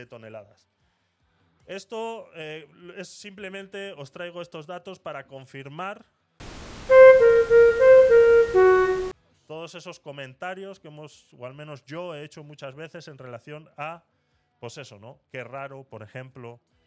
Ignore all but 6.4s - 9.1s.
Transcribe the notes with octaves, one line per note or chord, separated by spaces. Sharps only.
C5
A#4
A#4
C5
A#4
F#4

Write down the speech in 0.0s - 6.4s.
toneladas. Esto eh, es simplemente os traigo estos datos para confirmar